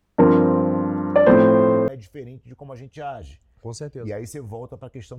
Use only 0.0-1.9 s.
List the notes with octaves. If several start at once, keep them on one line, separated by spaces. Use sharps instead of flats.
G2 F3 C4 A#4
D5
A2 F3 C4 C5